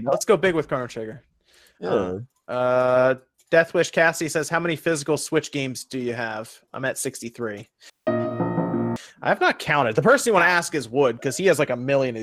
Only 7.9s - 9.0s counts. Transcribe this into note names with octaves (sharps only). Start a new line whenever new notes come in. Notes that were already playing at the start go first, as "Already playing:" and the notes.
A#2 D#5
A#2
A#1
A#1
A#2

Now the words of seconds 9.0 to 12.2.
I have not counted. The person you want to ask is Wood because he has like a million of